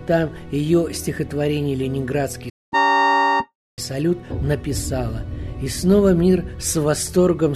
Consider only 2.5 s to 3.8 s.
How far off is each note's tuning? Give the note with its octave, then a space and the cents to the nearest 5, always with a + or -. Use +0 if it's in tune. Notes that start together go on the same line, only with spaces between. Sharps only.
C#4 +25 G4 +0 A#5 -15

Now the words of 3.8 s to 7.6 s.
салют» написала– и снова мир с восторгом